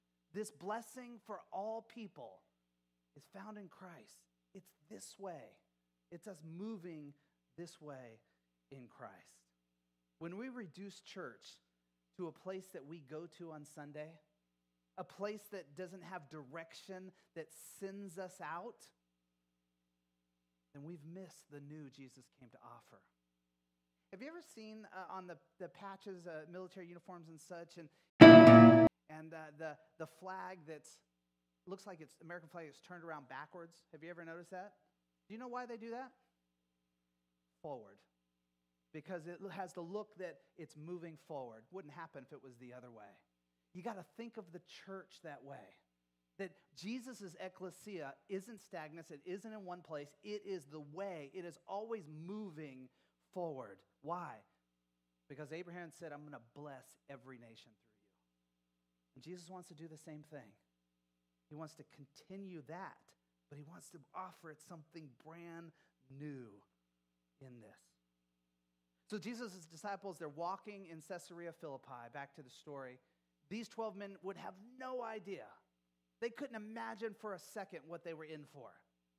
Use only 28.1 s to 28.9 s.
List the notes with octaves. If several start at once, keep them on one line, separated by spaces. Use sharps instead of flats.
A#2 E4
A#2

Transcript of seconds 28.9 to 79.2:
and the, the flag that looks like it's American flag is turned around backwards? Have you ever noticed that? Do you know why they do that? Forward. Because it has the look that it's moving forward. Wouldn't happen if it was the other way. You got to think of the church that way. That Jesus' ecclesia isn't stagnant, it isn't in one place, it is the way, it is always moving forward. Why? Because Abraham said, I'm going to bless every nation through. And Jesus wants to do the same thing. He wants to continue that, but he wants to offer it something brand new in this. So Jesus' disciples, they're walking in Caesarea Philippi, back to the story these 12 men would have no idea. They couldn't imagine for a second what they were in for.